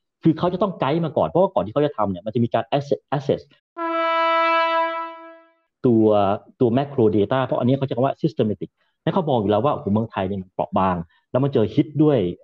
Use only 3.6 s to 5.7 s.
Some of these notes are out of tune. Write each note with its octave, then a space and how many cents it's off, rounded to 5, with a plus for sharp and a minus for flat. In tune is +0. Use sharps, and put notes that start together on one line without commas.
E4 +0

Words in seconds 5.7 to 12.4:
ตัว ตัว macro data เพราะอันนี้เขาจะเรียกว่า systematic นั่นเขาบอกอยู่แล้วว่าโอ้โหเมืองไทยเนี่ยมันเปราะบางแล้วมันเจอฮิตด้วย